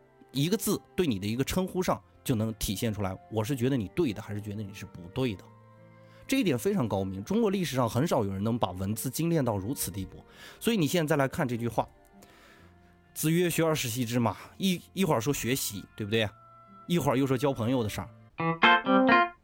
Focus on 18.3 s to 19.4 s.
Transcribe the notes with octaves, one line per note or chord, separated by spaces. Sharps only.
E3
A#3 F4 A4 C5
G3 C4
A#3 F4